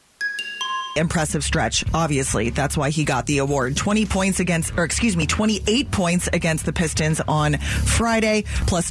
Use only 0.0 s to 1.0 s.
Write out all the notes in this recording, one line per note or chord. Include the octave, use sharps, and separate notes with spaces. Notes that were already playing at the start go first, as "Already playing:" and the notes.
G#6
F7
C6